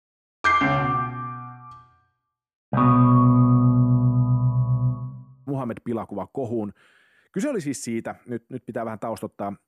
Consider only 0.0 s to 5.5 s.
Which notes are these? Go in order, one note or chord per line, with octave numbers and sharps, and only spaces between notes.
D6 G6 C7
C#2
B2
C2 B2